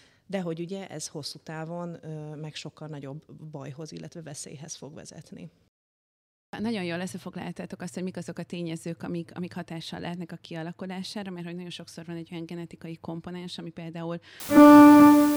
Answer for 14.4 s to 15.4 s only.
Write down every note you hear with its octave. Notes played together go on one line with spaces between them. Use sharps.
D4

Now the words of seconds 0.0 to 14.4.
de hogy ugye ez hosszú távon meg sokkal nagyobb bajhoz, illetve veszélyhez fog vezetni. Nagyon jól összefoglaltátok azt, hogy mik azok a tényezők, amik, amik hatással lehetnek a kialakulására, mert hogy nagyon sokszor van egy olyan genetikai komponens, ami például